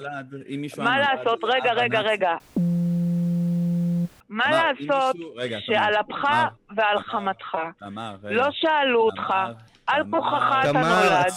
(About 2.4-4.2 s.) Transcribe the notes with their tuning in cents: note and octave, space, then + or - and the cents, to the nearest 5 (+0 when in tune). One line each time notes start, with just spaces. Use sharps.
F3 -20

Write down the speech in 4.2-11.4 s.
מה לעשות שעל אפך ועל חמתך. לא שאלו אותך, על כוחך אתה נולד,